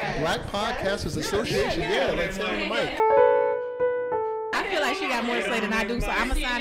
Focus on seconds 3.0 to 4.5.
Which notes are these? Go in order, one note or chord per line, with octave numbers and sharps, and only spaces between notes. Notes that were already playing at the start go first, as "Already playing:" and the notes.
Already playing: A4
C#5
B4
B4
A4